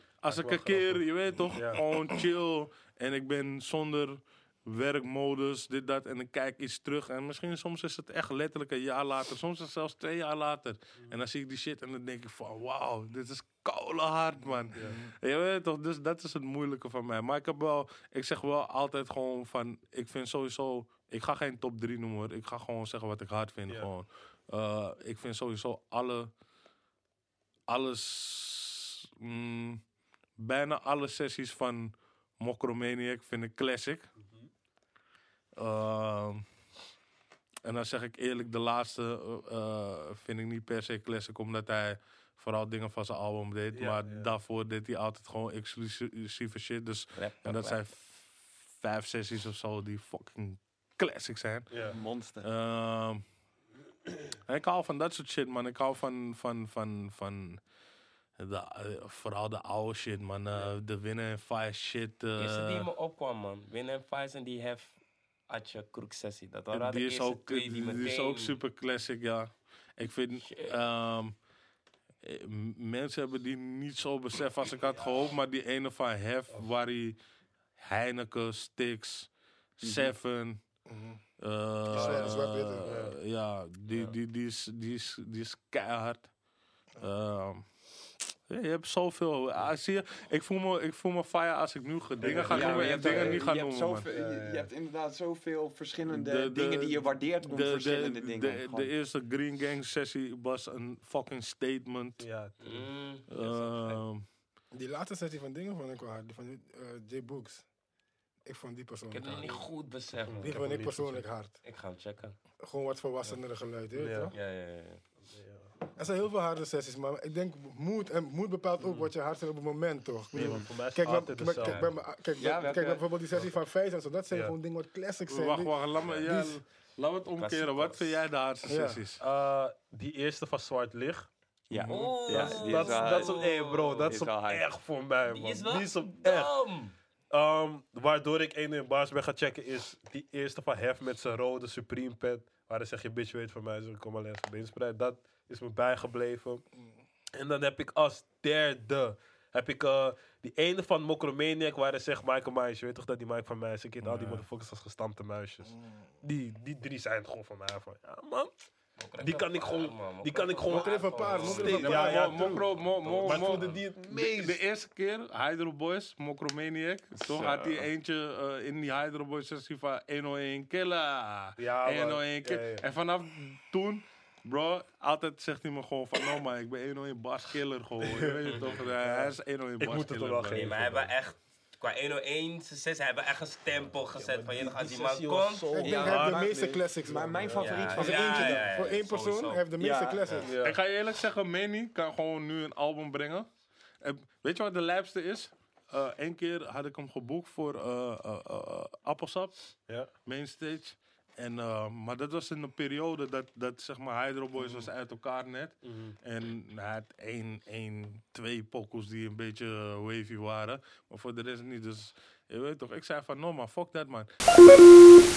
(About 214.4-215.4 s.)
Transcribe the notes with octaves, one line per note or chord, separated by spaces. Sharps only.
F5
F4
C#5
F4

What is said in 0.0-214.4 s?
als ik een keer, je weet toch, gewoon chill. En ik ben zonder werkmodus, dit, dat. En ik kijk iets terug. En misschien soms is het echt letterlijk een jaar later. Soms is het zelfs twee jaar later. En dan zie ik die shit en dan denk ik van, wauw, dit is koude hard, man. Je weet toch, dus dat is het moeilijke van mij. Maar ik heb wel, ik zeg wel altijd gewoon van, ik vind sowieso, ik ga geen top 3 noemen hoor. Ik ga gewoon zeggen wat ik hard vind. Ja. Gewoon. Eh, ik vind sowieso alle, alles, mm, bijna alle sessies van Mokromaniac vind ik classic. Ehm, en dan zeg ik eerlijk, de laatste eh, eh, vind ik niet per se classic, omdat hij vooral dingen van zijn album deed. Ja, maar ja. daarvoor deed hij altijd gewoon exclusieve shit. Dus, Rap, en dat rap. zijn vijf sessies of zo die fucking classic zijn. Ja. Monster. Ehm, en ik hou van dat soort shit, man. Ik hou van, van, van, van de, eh, vooral de oude shit, man. De winnen en fire shit. De eerste die me opkwam, man. Win en Fives en die Hef Atje Kroek sessie. Dat waren die, is ook, twee die meteen... is ook super classic, ja. Ik vind... Shit. ehm, eh, m- mensen hebben die niet zo beseft als ik had gehoopt. Maar die ene van Hef, waar hij Heineken, Stix, Seven... eh, Zwart- zwart-witte. eh, ja, die, die, die, is, die, is, die is keihard. Ehm, ja, je hebt zoveel. Ah, zie je, ik voel me, ik voel me fire als ik nu ge- dingen ga Ja, noemen je en hebt, dingen eh, niet ga je hebt noemen. zoveel- je, je hebt inderdaad zoveel verschillende De- de- dingen die je waardeert om de, verschillende de, dingen. De, eerste Green Gang sessie was een fucking statement. Ja, Mm, Ehm, Die laatste sessie van dingen vond ik wel hard. Die van eh, J Books. Ik vond die ik persoonlijk heb het niet goed beseft. Die vond ik persoonlijk hard. Ik ga hem checken. Gewoon wat volwassenere geluid, weet je Ja. Ja, ja, ja. Er zijn heel veel harde sessies, maar ik denk moed, en moed bepaalt ook wat je hard vindt op het moment, toch? Nee, want voor mij is Kijk, altijd kijk, hetzelfde. kijk, bij Ja, bijvoorbeeld die sessie van Vijs en zo. Dat zijn Ja. gewoon dingen wat classics zijn. wacht, wacht, laat me, ja, laat me het omkeren. Wat vind jij de hardste Ja. sessies? Eh, die eerste van Zwart Licht. ja. Oeh, Ja, die is Dat, is- dat is op, hey bro, dat is op echt voor mij, man. Die is wel Die is op echt. Ehm, waardoor ik een in bars ben gaan checken is die eerste van Hef met zijn rode Supreme pet. Waar hij zegt, je bitch weet van mij, dus ik kom alleen beenspreid. Dat is me bijgebleven. En dan heb ik als derde, heb ik eh, die ene van Mokromaniac waar hij zegt Michael Myers. Je weet toch dat die Mike van mij is? Ik ken al die motherfuckers als gestampte muisjes. Die, die drie zijn gewoon van mij. Van, ja man, die kan ik gewoon, die kan ik gewoon... Mokro heeft een paar, Ja, ja, Mo- Mokro, mo, mo, Maar mo- die het de, meest. de eerste keer, Hydro Boys, Mokromaniac. Toch had hij eentje eh, in die Hydro Boys sessie van 101 killer. Ja, man. 101 kill. Ja, ja. En vanaf toen, bro, altijd zegt hij me gewoon van, no man, ik ben 101 Bas Killer gewoon. Je weet het toch? Hij is 101 Ik Bas moet het Killer. er wel man. geven. Nee, maar hebben echt... Qua 101, ze ze hebben echt een stempel gezet van je als die man sessie was komt. zo Ik denk Ja, hij heeft de maar- meeste classics. Maar man. mijn favoriet Ja, van eentje, ja, ja, voor één persoon, sowieso. hij heeft de meeste Ja, classics. Ja. Ik ga je eerlijk zeggen, Manny kan gewoon nu een album brengen. En weet je wat de lijpste is? Eén keer had ik hem geboekt voor eh eh, eh, Appelsap, Ja. Mainstage. En, eh, maar dat was in een periode dat, dat zeg maar Hydro Boys was uit elkaar net. En hij had één, één, twee pokkels die een beetje eh, wavy waren. Maar voor de rest niet. Dus je weet toch, ik zei van no man, fuck that man.